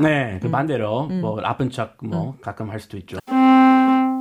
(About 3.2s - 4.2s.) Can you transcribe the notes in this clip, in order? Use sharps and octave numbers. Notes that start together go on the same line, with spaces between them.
C4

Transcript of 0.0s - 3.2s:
네, 그 반대로 뭐 아픈 척뭐 가끔 할 수도 있죠.